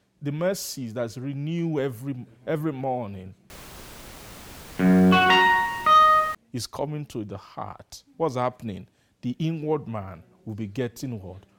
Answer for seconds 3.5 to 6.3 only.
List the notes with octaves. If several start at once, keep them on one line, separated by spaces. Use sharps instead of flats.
F#2
F#4
A#5
D#5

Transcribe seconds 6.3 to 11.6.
is coming to the heart. What's happening? The inward man will be getting what?